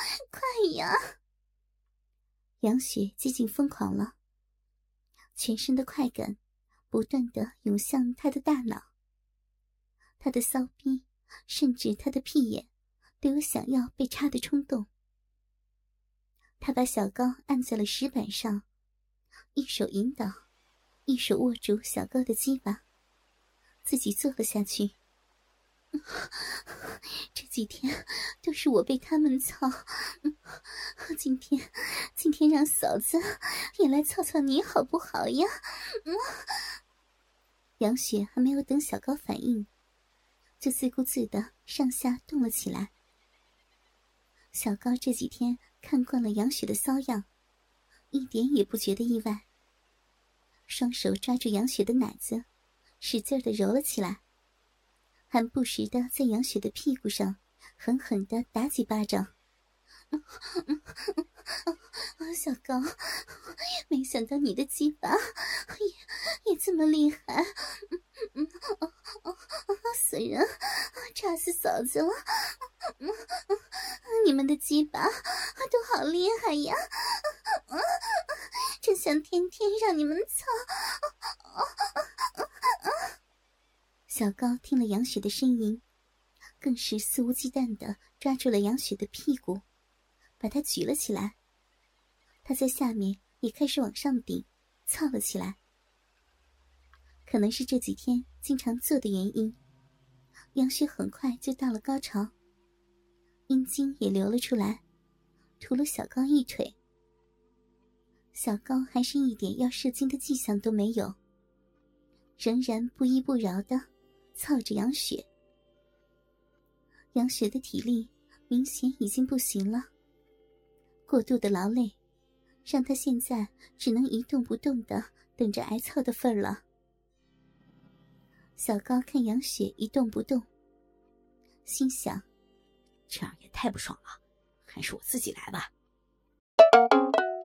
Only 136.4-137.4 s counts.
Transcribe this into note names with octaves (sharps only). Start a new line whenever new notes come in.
D5 E5
A#3 F#5
C4 C#4 G#4
F#4 E5